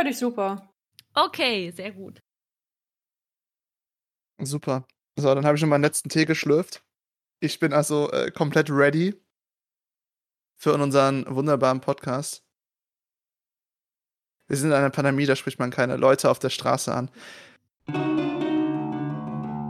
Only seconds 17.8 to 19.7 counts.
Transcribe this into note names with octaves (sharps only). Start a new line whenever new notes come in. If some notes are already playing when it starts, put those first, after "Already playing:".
D3
D#4 F#4
D2
D4 F4
D2
D2 D#4 F#4
D3
D2
D3
D2
D2
D2